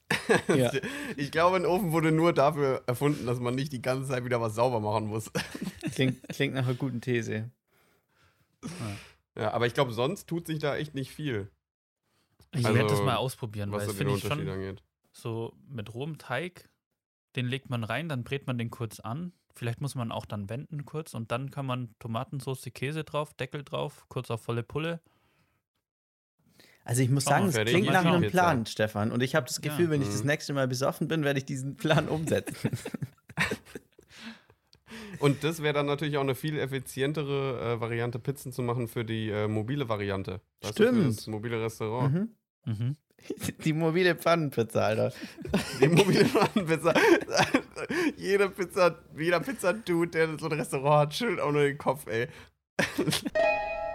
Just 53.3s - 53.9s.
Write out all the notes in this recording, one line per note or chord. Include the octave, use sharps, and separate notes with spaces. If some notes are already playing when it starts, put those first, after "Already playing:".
D#5 E5 G#5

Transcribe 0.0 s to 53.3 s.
Ja. Ich glaube, ein Ofen wurde nur dafür erfunden, dass man nicht die ganze Zeit wieder was sauber machen muss. Klingt, klingt nach einer guten These. Ja, aber ich glaube, sonst tut sich da echt nicht viel, Ich Also, werde das mal ausprobieren, was weil so das den finde ich Unterschied schon angeht. so mit rohem Teig, den legt man rein, dann brät man den kurz an. Vielleicht muss man auch dann wenden kurz und dann kann man Tomatensauce, Käse drauf, Deckel drauf, kurz auf volle Pulle. Also ich muss Schau sagen, es klingt nach einem Pizza. Plan, Stefan. Und ich habe das Gefühl, Ja. wenn ich das Mhm. nächste Mal besoffen bin, werde ich diesen Plan umsetzen. Und das wäre dann natürlich auch eine viel effizientere äh, Variante, Pizzen zu machen für die äh, mobile Variante. Stimmt. das mobile Restaurant. mhm. Mhm. Die mobile Pfannenpizza, Alter. Die mobile Pizza. jeder Pizza, jeder Pizza-Dude, der so ein Restaurant hat, schüttelt auch nur den Kopf, ey.